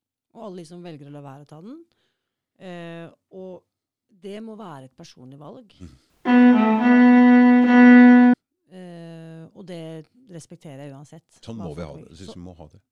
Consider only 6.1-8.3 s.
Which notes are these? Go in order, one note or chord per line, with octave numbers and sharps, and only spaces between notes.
B3
A3
B3
B3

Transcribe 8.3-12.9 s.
Eh, og det respekterer jeg uansett. Sånn må vi ha det. Jeg synes vi må ha det.